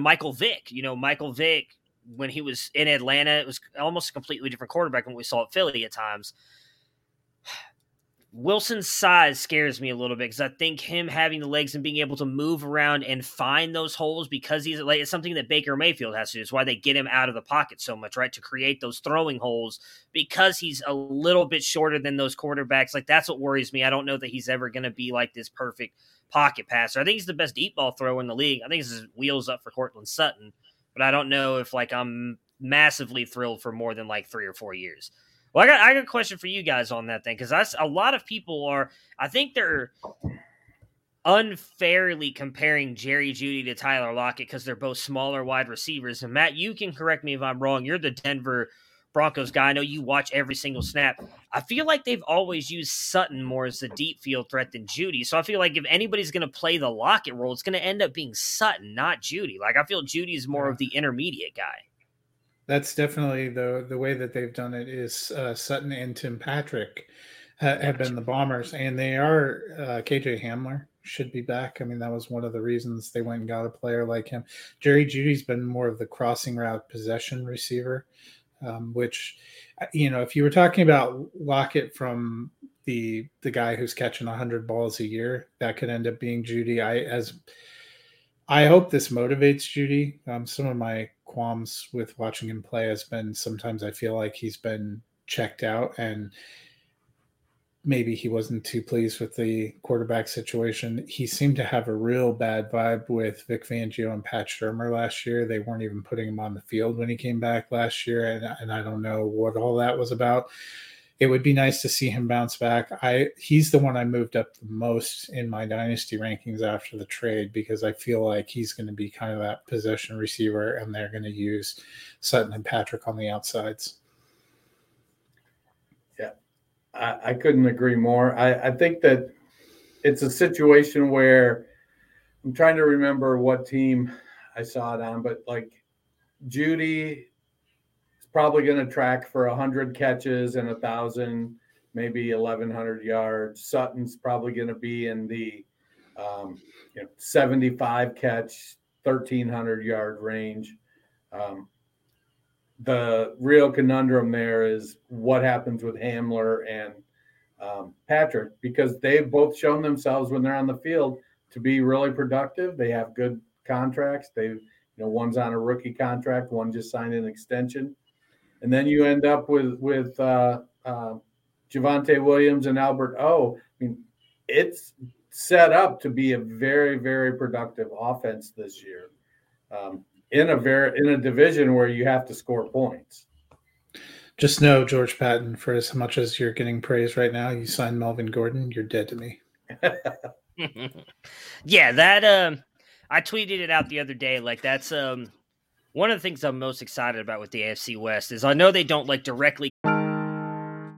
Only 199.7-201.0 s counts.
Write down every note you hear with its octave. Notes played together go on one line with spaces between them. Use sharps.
D#3 G#3 A5 E6 F6 D7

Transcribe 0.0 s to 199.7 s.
Michael Vick. You know, Michael Vick, when he was in Atlanta, it was almost a completely different quarterback than we saw at Philly at times. Wilson's size scares me a little bit because I think him having the legs and being able to move around and find those holes because he's like it's something that Baker Mayfield has to do. It's why they get him out of the pocket so much, right? To create those throwing holes because he's a little bit shorter than those quarterbacks. Like that's what worries me. I don't know that he's ever going to be like this perfect pocket passer. I think he's the best deep ball thrower in the league. I think his wheels up for Courtland Sutton, but I don't know if like I'm massively thrilled for more than like three or four years. Well, I got I got a question for you guys on that thing because a lot of people are. I think they're unfairly comparing Jerry Jeudy to Tyler Lockett because they're both smaller wide receivers. And Matt, you can correct me if I'm wrong. You're the Denver Broncos guy. I know you watch every single snap. I feel like they've always used Sutton more as the deep field threat than Jeudy. So I feel like if anybody's going to play the Lockett role, it's going to end up being Sutton, not Jeudy. Like I feel Jeudy's more of the intermediate guy. That's definitely the the way that they've done it is uh, Sutton and Tim Patrick. have been the Bombers, and they are uh, KJ Hamler should be back. I mean, that was one of the reasons they went and got a player like him. Jerry Jeudy's been more of the crossing route possession receiver, um, which, uh, you know, if you were talking about Lockett from the the guy who's catching 100 balls a year, that could end up being Jeudy. I as I hope this motivates Jeudy. Um, some of my qualms with watching him play has been sometimes I feel like he's been checked out and maybe he wasn't too pleased with the quarterback situation. He seemed to have a real bad vibe with Vic Fangio and Pat Shurmur last year. They weren't even putting him on the field when he came back last year, and, and I don't know what all that was about. It would be nice to see him bounce back. I he's the one I moved up the most in my dynasty rankings after the trade because I feel like he's going to be kind of that possession receiver, and they're going to use Sutton and Patrick on the outsides. I, I couldn't agree more. I, I think that it's a situation where I'm trying to remember what team I saw it on, but like Jeudy is probably going to track for 100 catches and a 1,000, maybe 1,100 yards. Sutton's probably going to be in the um, you know, 75 catch, 1,300 yard range. Um, the real conundrum there is what happens with Hamler and um, Patrick because they've both shown themselves when they're on the field to be really productive. They have good contracts. They, you know, one's on a rookie contract, one just signed an extension, and then you end up with with uh, uh, Javonte Williams and Albert O. I mean, it's set up to be a very very productive offense this year. Um, in a very in a division where you have to score points. Just know, George Paton, for as much as you're getting praise right now, you signed Melvin Gordon, you're dead to me. yeah, that um I tweeted it out the other day. Like that's um one of the things I'm most excited about with the AFC West is I know they don't like directly